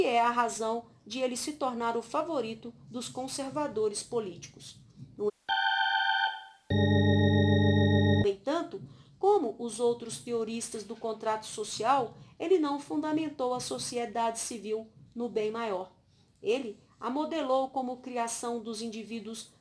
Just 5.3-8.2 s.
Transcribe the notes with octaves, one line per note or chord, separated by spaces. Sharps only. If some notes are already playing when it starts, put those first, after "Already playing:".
G5 A5 F#6 G6
G2 D3 G#3 A#6